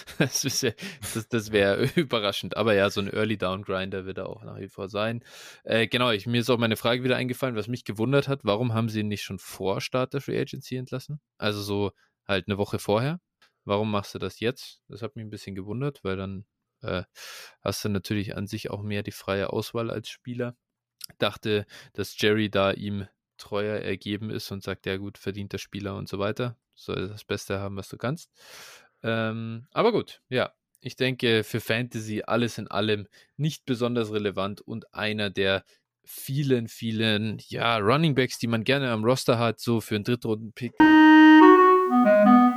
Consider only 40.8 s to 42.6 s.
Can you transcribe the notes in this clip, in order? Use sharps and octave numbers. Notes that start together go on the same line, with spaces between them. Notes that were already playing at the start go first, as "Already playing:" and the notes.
Already playing: D#4
F#4
F#4
B3
G#3
B3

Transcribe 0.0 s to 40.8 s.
das, ja, das, das wäre überraschend. Aber ja, so ein Early Down Grinder wird er auch nach wie vor sein. Äh, genau, ich, mir ist auch meine Frage wieder eingefallen, was mich gewundert hat. Warum haben sie ihn nicht schon vor Start der Free Agency entlassen? Also so halt eine Woche vorher. Warum machst du das jetzt? Das hat mich ein bisschen gewundert, weil dann äh, hast du natürlich an sich auch mehr die freie Auswahl als Spieler dachte, dass Jerry da ihm treuer ergeben ist und sagt, ja gut, verdient der Spieler und so weiter. Soll das Beste haben, was du kannst. Ähm, aber gut, ja. Ich denke, für Fantasy alles in allem nicht besonders relevant und einer der vielen, vielen, ja, Running Backs, die man gerne am Roster hat, so für einen Drittrunden-Pick,